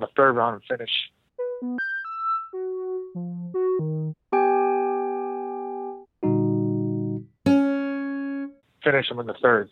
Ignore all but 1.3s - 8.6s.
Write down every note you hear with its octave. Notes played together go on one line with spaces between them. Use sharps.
B4
B3
G6
E6
F#4
F3
F#4
D#3
B3 G4 G5 G#5
A#2 D3 G3 D#4 F#4
C#4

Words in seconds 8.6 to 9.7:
finish them in the third.